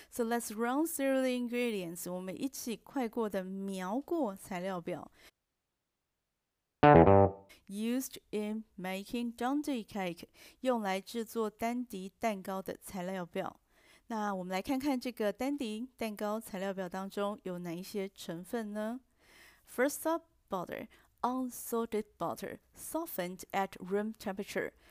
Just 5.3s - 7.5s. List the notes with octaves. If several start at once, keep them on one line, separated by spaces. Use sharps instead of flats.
D3
E2
G2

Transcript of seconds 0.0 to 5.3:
So let's run through the ingredients。我们一起快过的描过材料表。